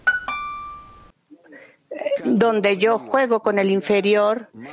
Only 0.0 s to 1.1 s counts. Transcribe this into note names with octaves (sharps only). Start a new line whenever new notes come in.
F#6
D6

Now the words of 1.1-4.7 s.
donde yo juego con el inferior